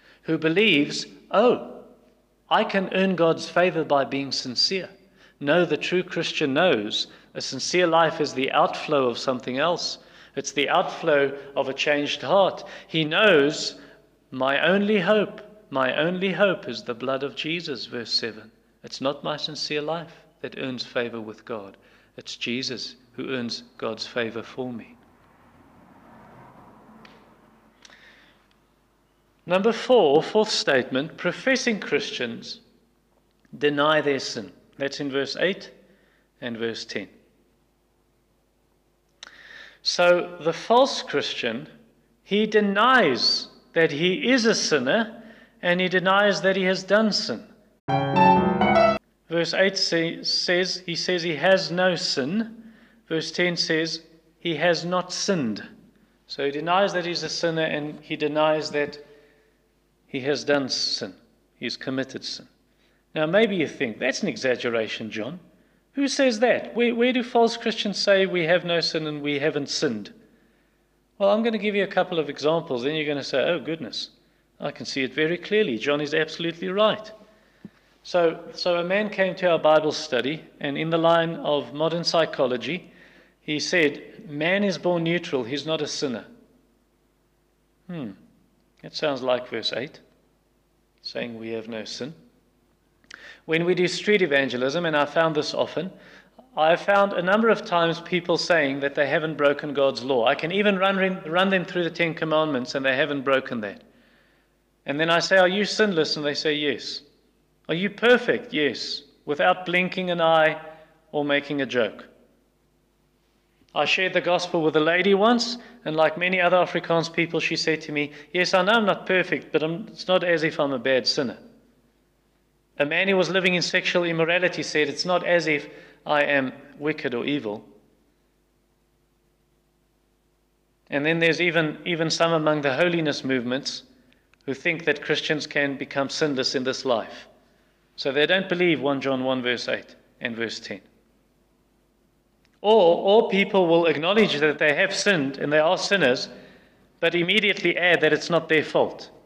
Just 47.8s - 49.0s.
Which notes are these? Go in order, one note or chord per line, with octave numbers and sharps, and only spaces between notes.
C#3 G5
F#3 A5
G5
C#2
C#2 F#5
E5